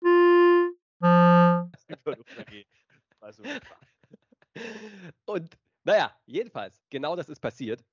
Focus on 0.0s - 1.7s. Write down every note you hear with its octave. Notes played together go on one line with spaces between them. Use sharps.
F4
F3